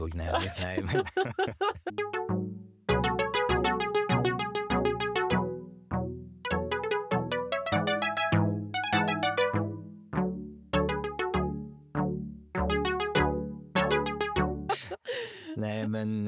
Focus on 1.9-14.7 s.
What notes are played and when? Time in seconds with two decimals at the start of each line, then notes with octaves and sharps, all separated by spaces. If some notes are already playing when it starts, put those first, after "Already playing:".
Already playing: G#2
1.98 G#4
2.13 F#4 A4
2.29 G#2 F#3
2.89 C#2 B2 F#3 G#4 B4
3.04 F#4 A4
3.19 A4 C#5
3.34 G#4 B4
3.49 C#2 B2 F#3 G#4
3.64 F#4 A4
3.80 G#4
3.95 G#4
4.09 C#2 B2 F#3 G#4
4.25 F#4
4.39 G#4
4.55 G#4
4.70 C#2 B2 F#3 G#4
4.85 G#4
5.00 G#4
5.16 F#4 A4
5.30 E2 B2 F#3 G#4 B4
5.91 E2 B2 F#3
6.45 B4
6.51 E2 B2 F#3 A4 C#5
6.71 G#4 B4
6.83 A4
6.91 G#4 B4
7.11 E2 B2 F#3 A4 C#5
7.32 B4 D5
7.52 C#5 E5
7.66 E5
7.72 G#2 E3 D5 F#5
7.87 D5 F#5
8.02 E5 G#5
8.17 E5 G#5
8.32 G#2 E3
8.74 F#5
8.84 G#5
8.93 G#2 E3 F#5 A5
9.08 E5 G#5
9.23 D5 F#5
9.37 B4 D5
9.54 G#2 E3
10.13 D2 D3 F#3
10.73 D2 D3 F#3 A4 C#5
10.89 G#4 B4
11.04 G#4
11.19 F#4 A4
11.34 D2 D3 F#3 G#4
11.95 D2 D3 F#3
12.55 D2 D3 F#3
12.70 G#4
12.85 F#4
13.00 G#4
13.15 D2 D3 F#3 G#4 B4
13.75 D2 D3 F#3 A4 C#5
13.91 G#4 B4
14.06 G#4
14.21 G#4
14.36 D2 D3 F#3 F#4